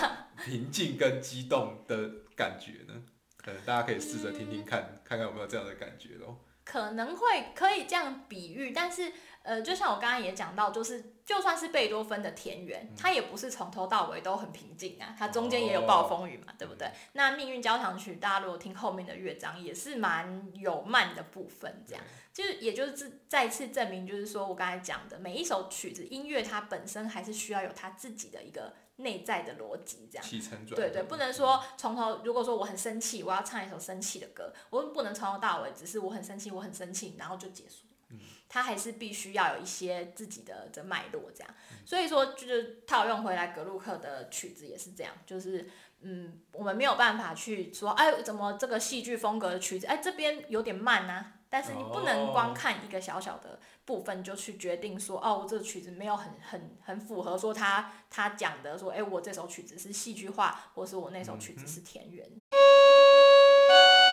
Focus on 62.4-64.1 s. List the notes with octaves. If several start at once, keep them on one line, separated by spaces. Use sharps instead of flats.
C#5
F#5